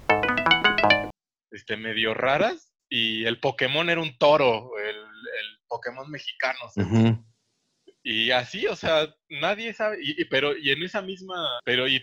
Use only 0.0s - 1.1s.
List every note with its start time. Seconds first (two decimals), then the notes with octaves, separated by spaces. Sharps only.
0.09 G#2 A4
0.23 B4
0.29 B3
0.38 E5
0.46 E3 F#5
0.64 G#3 F#5
0.78 E5
0.84 G#2
0.90 D5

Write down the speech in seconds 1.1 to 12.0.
este, medio raras y el Pokémon era un toro, el, el Pokémon mexicano. y así, o sea, nadie sabe, y, y- pero y en esa misma, pero y